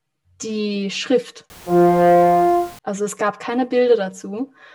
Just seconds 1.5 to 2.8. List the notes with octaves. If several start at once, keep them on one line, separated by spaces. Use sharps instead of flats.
F3 F4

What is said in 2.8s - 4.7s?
Also es gab keine Bilder dazu.